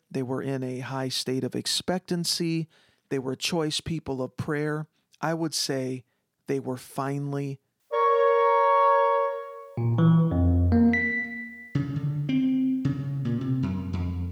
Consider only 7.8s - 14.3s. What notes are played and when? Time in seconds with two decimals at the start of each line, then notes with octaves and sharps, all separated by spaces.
7.92 A#4 C#5
9.77 A#2
9.98 E3
10.31 F2
10.72 A#3
10.93 B6
11.75 C#3
11.96 D3
12.29 C4
12.85 C#3
13.25 A#2
13.41 C3
13.63 F#2
13.93 F2